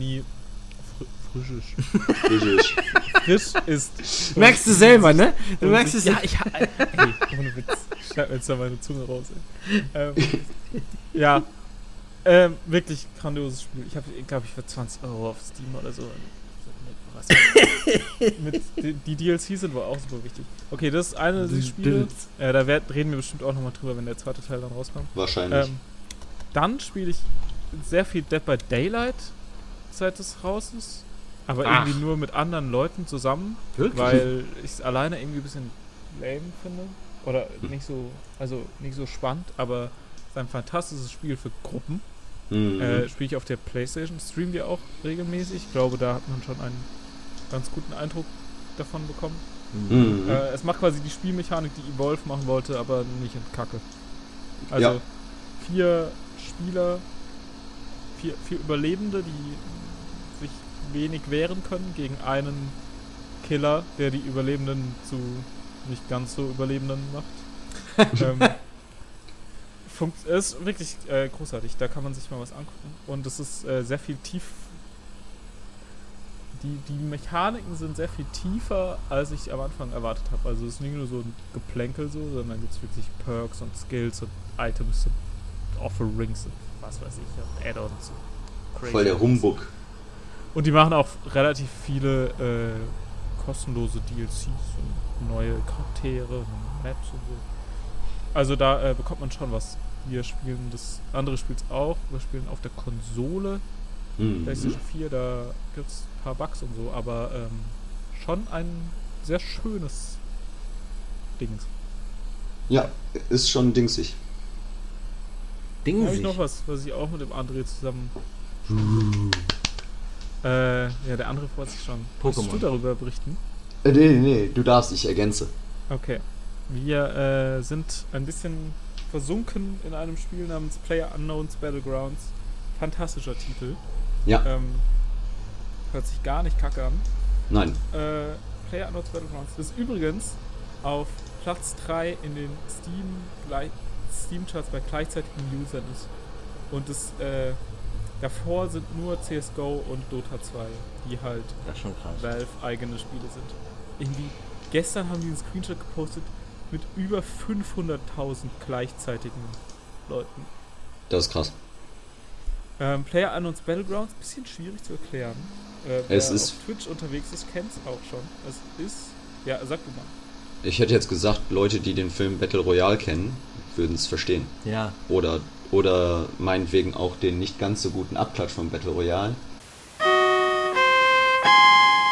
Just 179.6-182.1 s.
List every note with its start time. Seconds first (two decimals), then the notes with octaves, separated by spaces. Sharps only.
180.00 F#4 D#5
180.74 C5
181.44 G#5 C6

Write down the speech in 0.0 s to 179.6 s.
nie fr frisch ist. Richtig. Frisch ist. Merkst du selber, ne? Du merkst es Ja, ich. Ey, ohne Witz. Schneid mir jetzt da meine Zunge raus, ey. Ähm, ja. Ähm, wirklich grandioses Spiel. Ich habe, glaube ich, für 20 Euro auf Steam oder so. Mit, die, die DLC sind wohl auch super wichtig. Okay, das ist eine dieser Spiele. Äh, da werd, reden wir bestimmt auch nochmal drüber, wenn der zweite Teil dann rauskommt. Wahrscheinlich. Ähm, dann spiele ich sehr viel Dead by Daylight, seit es raus ist. Aber Ach. irgendwie nur mit anderen Leuten zusammen, Wirklich? weil ich es alleine irgendwie ein bisschen lame finde. Oder Hm. nicht so, also nicht so spannend, aber es ist ein fantastisches Spiel für Gruppen. Mhm. Äh, Spiele ich auf der Playstation, streamen wir auch regelmäßig. Ich glaube, da hat man schon einen ganz guten Eindruck davon bekommen. Mhm. Äh, es macht quasi die Spielmechanik, die Evolve machen wollte, aber nicht in Kacke. Also Ja. vier Spieler, vier, vier Überlebende, die wenig wehren können gegen einen Killer, der die Überlebenden zu nicht ganz so Überlebenden macht. ähm, funkt, ist wirklich äh, großartig. Da kann man sich mal was angucken. Und es ist äh, sehr viel tief. Die, die Mechaniken sind sehr viel tiefer, als ich am Anfang erwartet habe. Also es ist nicht nur so ein Geplänkel so, sondern gibt es wirklich Perks und Skills und Items und Offerings und was weiß ich, und Add-ons. Voll der. Humbug. Und die machen auch relativ viele äh, kostenlose DLCs und neue Charaktere und Maps und so. Also da äh, bekommt man schon was. Wir spielen das andere spielt auch. Wir spielen auf der Konsole Mhm. PlayStation 4, da gibt es ein paar Bugs und so, aber ähm, schon ein sehr schönes Ding. Ja, ist schon dingsig. Ding Habe ich noch was, was ich auch mit dem André zusammen. Äh, ja, der andere freut sich schon. Pokémon. du darüber berichten? Äh, nee, nee, nee, du darfst, ich ergänze. Okay. Wir äh, sind ein bisschen versunken in einem Spiel namens Player Unknowns Battlegrounds. Fantastischer Titel. Ja, Ähm, hört sich gar nicht kacke an. nein. Äh, Player Unknowns Battlegrounds ist übrigens auf Platz 3 in den Steam gleich- Steam-Charts bei gleichzeitigen Usern ist. Und es, äh, davor sind nur CSGO und Dota 2, die halt Das ist schon krass. Valve-eigene Spiele sind. Irgendwie, gestern haben die einen Screenshot gepostet mit über 500.000 gleichzeitigen Leuten. Das ist krass. Ähm, Player Unknowns Battlegrounds, bisschen schwierig zu erklären. Äh, wer Es ist- auf Twitch unterwegs ist, kennt es auch schon. Es ist, ja, sag du mal. Ich hätte jetzt gesagt, Leute, die den Film Battle Royale kennen, würden es verstehen. Ja. Oder, oder meinetwegen auch den nicht ganz so guten Abklatsch von Battle Royale.